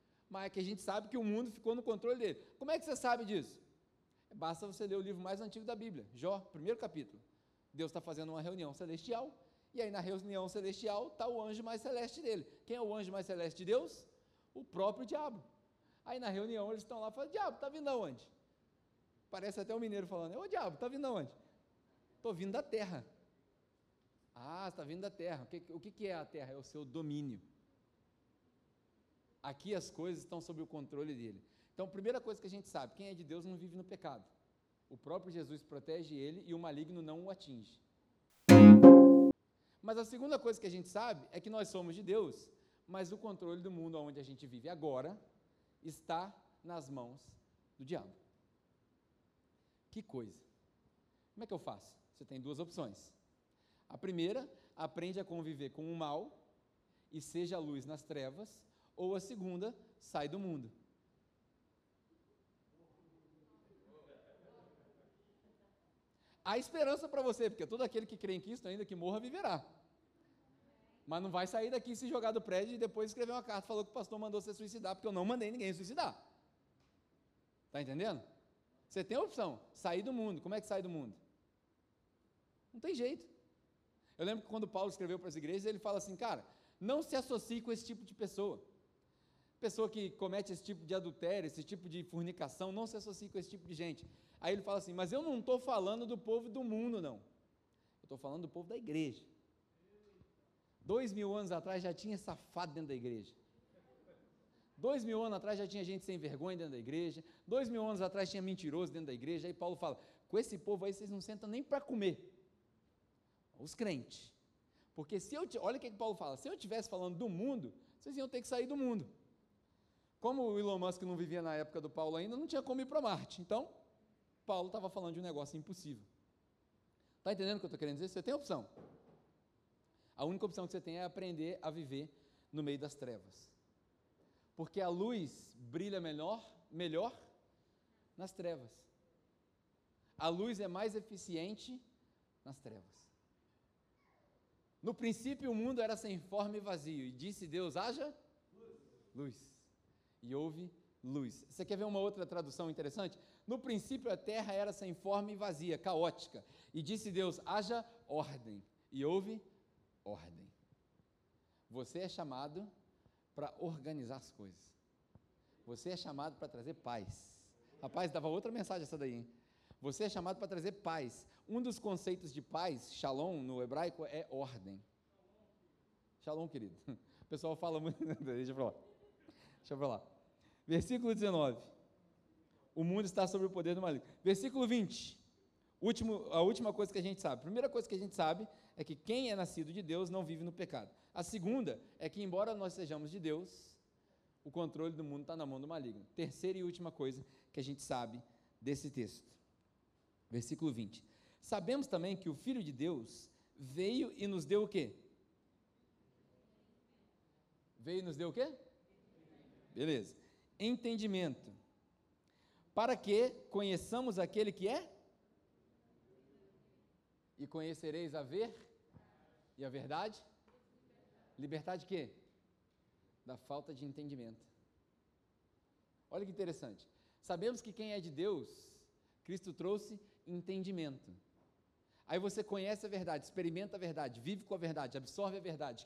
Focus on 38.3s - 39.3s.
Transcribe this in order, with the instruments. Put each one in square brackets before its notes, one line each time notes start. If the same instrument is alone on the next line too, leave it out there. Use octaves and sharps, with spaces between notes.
[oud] G#2 G#3 [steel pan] G3 C#4 F4 C5
[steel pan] G3 C#4 F4 C5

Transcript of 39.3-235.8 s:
Mas a segunda coisa que a gente sabe é que nós somos de Deus, mas o controle do mundo onde a gente vive agora está nas mãos do diabo. Que coisa. Como é que eu faço? Você tem duas opções. A primeira, aprende a conviver com o mal e seja luz nas trevas, ou a segunda, sai do mundo. Há esperança para você, porque todo aquele que crê em Cristo, ainda que morra, viverá. Mas não vai sair daqui se jogar do prédio e depois escrever uma carta falou que o pastor mandou você suicidar, porque eu não mandei ninguém suicidar. Está entendendo? Você tem a opção, sair do mundo. Como é que sai do mundo? Não tem jeito. Eu lembro que quando Paulo escreveu para as igrejas, ele fala assim, cara, não se associe com esse tipo de pessoa. Pessoa que comete esse tipo de adultério, esse tipo de fornicação, não se associe com esse tipo de gente. Aí ele fala assim, mas eu não estou falando do povo do mundo, não. Eu estou falando do povo da igreja. Dois mil anos atrás já tinha safado dentro da igreja. Dois mil anos atrás já tinha gente sem vergonha dentro da igreja. Dois mil anos atrás tinha mentiroso dentro da igreja. Aí Paulo fala: com esse povo aí vocês não sentam nem para comer. Os crentes. Porque se eu. Olha o que, que Paulo fala: se eu estivesse falando do mundo, vocês iam ter que sair do mundo. Como o Elon Musk não vivia na época do Paulo ainda, não tinha como ir para Marte. Então, Paulo estava falando de um negócio impossível. Está entendendo o que eu estou querendo dizer? Você tem opção. A única opção que você tem é aprender a viver no meio das trevas porque a luz brilha melhor, melhor nas trevas. A luz é mais eficiente nas trevas. No princípio o mundo era sem forma e vazio, e disse Deus: haja luz. luz. E houve luz. Você quer ver uma outra tradução interessante? No princípio a terra era sem forma e vazia, caótica, e disse Deus: haja ordem. E houve ordem. Você é chamado para organizar as coisas. Você é chamado para trazer paz. Rapaz, dava outra mensagem essa daí, hein? Você é chamado para trazer paz. Um dos conceitos de paz, shalom, no hebraico, é ordem. Shalom, querido. O pessoal fala muito. Deixa eu falar. Deixa eu falar. Versículo 19. O mundo está sob o poder do maligno. Versículo 20. Último, a última coisa que a gente sabe. A primeira coisa que a gente sabe é que quem é nascido de Deus não vive no pecado. A segunda é que, embora nós sejamos de Deus, o controle do mundo está na mão do maligno. Terceira e última coisa que a gente sabe desse texto. Versículo 20. Sabemos também que o Filho de Deus veio e nos deu o quê? Veio e nos deu o quê? Beleza. Entendimento. Para que conheçamos aquele que é? E conhecereis a ver e a verdade? Libertar de quê? Da falta de entendimento. Olha que interessante. Sabemos que quem é de Deus, Cristo trouxe entendimento. Aí você conhece a verdade, experimenta a verdade, vive com a verdade, absorve a verdade,